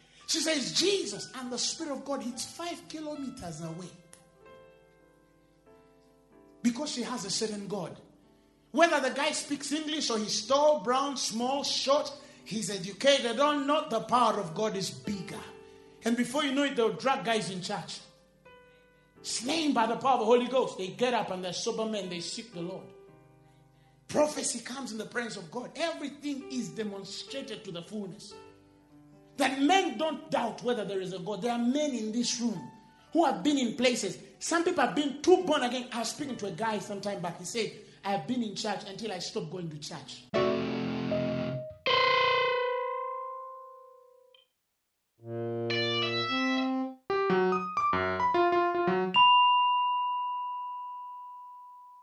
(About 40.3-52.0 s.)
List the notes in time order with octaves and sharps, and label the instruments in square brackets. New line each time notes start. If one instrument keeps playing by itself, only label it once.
[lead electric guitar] C3 A3 [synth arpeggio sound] F#4 D5 E5
[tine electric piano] D#5
[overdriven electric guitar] B4 C5
[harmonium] A#2
[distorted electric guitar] D5
E5
[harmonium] C4
[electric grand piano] G4
F#3
D#6
D6
F#2
B5
F4
F4
F4
F#3
[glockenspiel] B5 F7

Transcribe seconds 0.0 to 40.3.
She says, Jesus and the Spirit of God, it's five kilometers away. Because she has a certain God. Whether the guy speaks English or he's tall, brown, small, short, he's educated or not, the power of God is bigger. And before you know it, they'll drag guys in church. Slain by the power of the Holy Ghost. They get up and they're sober men, they seek the Lord. Prophecy comes in the presence of God. Everything is demonstrated to the fullness that men don't doubt whether there is a God. There are men in this room who have been in places. Some people have been too born again. I was speaking to a guy sometime back. He said, I have been in church until I stopped going to church.